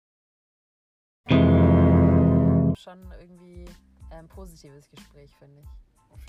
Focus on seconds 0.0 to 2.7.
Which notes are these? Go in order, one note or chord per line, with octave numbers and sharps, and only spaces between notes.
F2 C3 E3 G#3